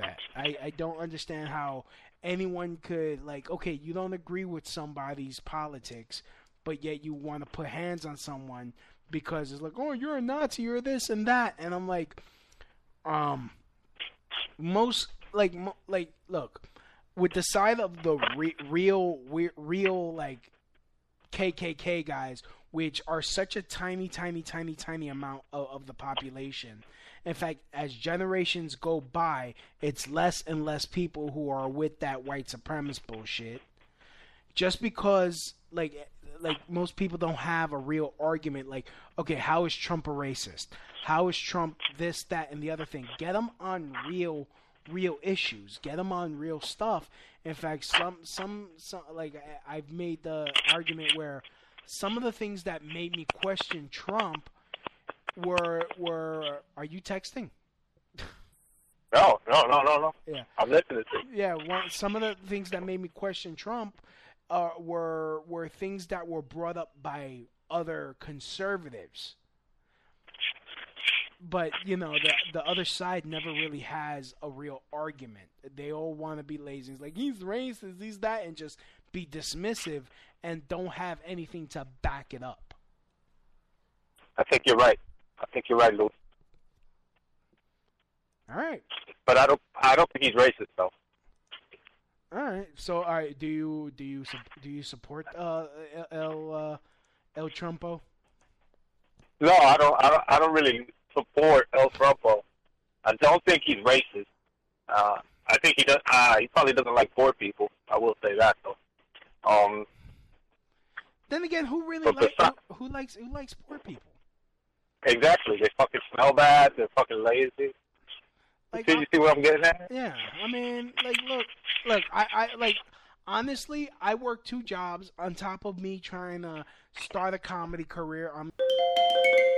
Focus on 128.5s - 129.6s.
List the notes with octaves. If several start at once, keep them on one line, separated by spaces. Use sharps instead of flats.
C5
G7
F5
F5 G7
G7
C5
C#7
C5 C7